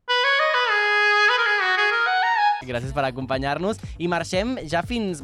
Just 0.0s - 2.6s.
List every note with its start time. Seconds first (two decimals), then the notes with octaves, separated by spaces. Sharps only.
0.09 B4
0.24 C#5
0.39 D#5
0.54 B4
0.70 G#4
1.29 B4
1.38 A#4
1.46 G#4
1.62 F#4
1.77 G#4
1.92 A#4
2.07 F#5
2.23 A#5
2.38 G#5